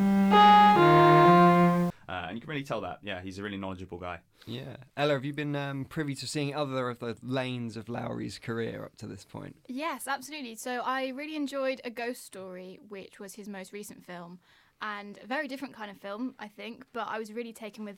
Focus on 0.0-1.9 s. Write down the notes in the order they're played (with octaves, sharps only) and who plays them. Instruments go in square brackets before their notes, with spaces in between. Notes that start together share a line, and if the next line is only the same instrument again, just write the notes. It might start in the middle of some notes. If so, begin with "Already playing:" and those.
Already playing: [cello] G3
[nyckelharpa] G#4
[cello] D#3 [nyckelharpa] F4
[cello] F3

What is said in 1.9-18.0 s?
uh, and you can really tell that. Yeah, he's a really knowledgeable guy. Yeah. Ella, have you been um, privy to seeing other of the lanes of Lowery's career up to this point? Yes, absolutely. So I really enjoyed A Ghost Story, which was his most recent film. And a very different kind of film, I think, but I was really taken with